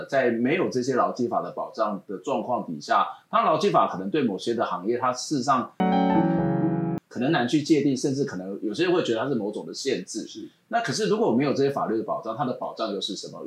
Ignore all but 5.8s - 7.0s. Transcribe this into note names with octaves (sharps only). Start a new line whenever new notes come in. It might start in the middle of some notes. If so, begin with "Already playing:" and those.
Already playing: F#3 A3 C#4 D5 F#5
C#4 G5
A5
E3 G5
C#3
E3